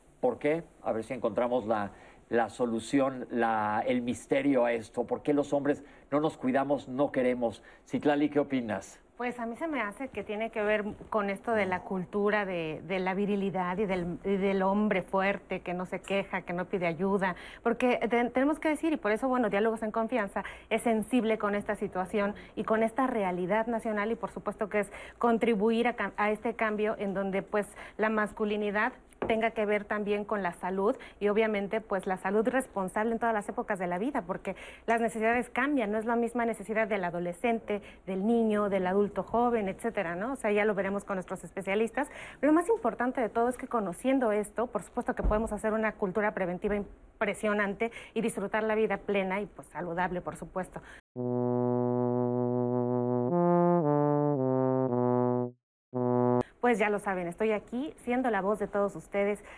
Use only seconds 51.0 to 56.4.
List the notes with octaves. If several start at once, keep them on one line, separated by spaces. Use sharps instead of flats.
B2
F3
D3
C3
B2
B2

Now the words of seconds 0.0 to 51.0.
¿Por qué? A ver si encontramos la, la solución, la, el misterio a esto. ¿Por qué los hombres no nos cuidamos, no queremos? Citlali, ¿qué opinas? Pues a mí se me hace que tiene que ver con esto de la cultura de, la virilidad y del, hombre fuerte que no se queja, que no pide ayuda, porque tenemos que decir, y por eso, bueno, Diálogos en Confianza es sensible con esta situación y con esta realidad nacional y por supuesto que es contribuir a este cambio en donde pues la masculinidad tenga que ver también con la salud y obviamente pues la salud responsable en todas las épocas de la vida, porque las necesidades cambian, no es la misma necesidad del adolescente, del niño, del adulto joven, etcétera, ¿no? O sea, ya lo veremos con nuestros especialistas. Lo más importante de todo es que conociendo esto, por supuesto que podemos hacer una cultura preventiva impresionante y disfrutar la vida plena y pues saludable, por supuesto.